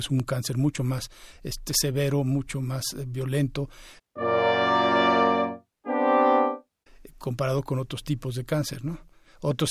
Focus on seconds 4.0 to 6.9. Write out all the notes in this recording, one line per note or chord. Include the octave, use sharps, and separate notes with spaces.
F#2 A#2 A#3 D5
B3 C4 D4 G4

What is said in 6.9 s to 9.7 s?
comparado con otros tipos de cáncer, ¿no? Otros